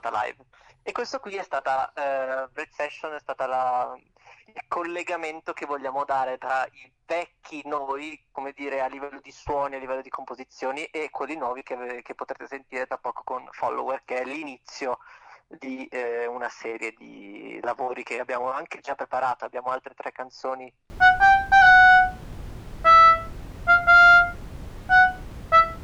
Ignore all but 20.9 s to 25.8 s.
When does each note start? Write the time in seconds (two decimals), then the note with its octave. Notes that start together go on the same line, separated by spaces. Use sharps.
21.01 F#5
21.21 G5
21.52 G5
21.62 F#5
22.85 E5
23.68 F5
23.88 F5
24.90 F#5
25.53 E5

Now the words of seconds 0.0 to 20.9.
suonato live. E questo qui è stata, uh, Break Session è stata la, il collegamento che vogliamo dare tra i vecchi noi, come dire, a livello di suoni, a livello di composizioni, e quelli nuovi che, che potrete sentire tra poco con Follower, che è l'inizio di eh, una serie di lavori che abbiamo anche già preparato, abbiamo altre tre canzoni